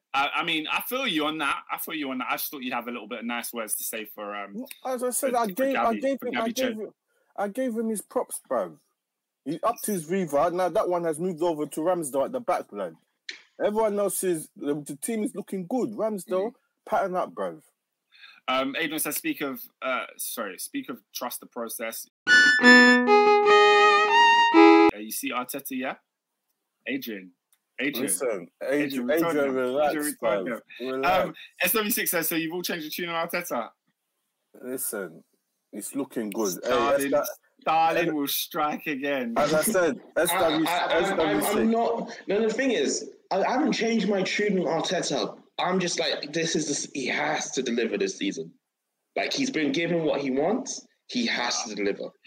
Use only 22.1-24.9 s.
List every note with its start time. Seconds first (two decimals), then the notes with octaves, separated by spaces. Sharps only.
22.28 F#6 A6
22.62 B3 A6
23.08 G#4
23.44 G#4 D#5
24.10 A#5
24.54 E4 G#4